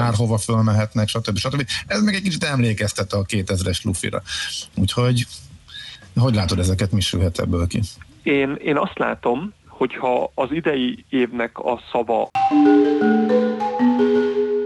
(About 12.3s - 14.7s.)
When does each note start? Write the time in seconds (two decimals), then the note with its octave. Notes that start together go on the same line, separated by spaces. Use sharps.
12.35 G5
12.51 D4
12.65 G#4
12.85 A4
13.01 A3
13.29 B4
13.60 G#5
13.79 B3
13.99 G#4
14.15 G#4